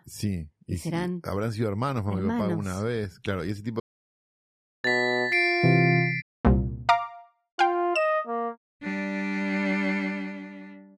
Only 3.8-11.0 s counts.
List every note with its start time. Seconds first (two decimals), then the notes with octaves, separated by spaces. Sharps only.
4.84 B2 A6 B6
5.32 F4 C7 D7
5.63 C3 E3
6.45 C2 A#2
6.89 F5 A#5 D6
7.59 F4 F5 G5
7.96 D#5 E7
8.27 A#3
8.83 G3 D4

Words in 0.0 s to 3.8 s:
Sí. ¿Y si serán habrán sido hermanos, mamá y papá alguna vez, claro, y ese tipo